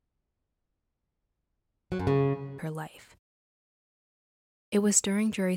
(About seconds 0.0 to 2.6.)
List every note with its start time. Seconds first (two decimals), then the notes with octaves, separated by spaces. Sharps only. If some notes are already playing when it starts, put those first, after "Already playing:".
1.92 F#3
1.99 F#2
2.07 C#3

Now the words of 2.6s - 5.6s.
her life. It was during jury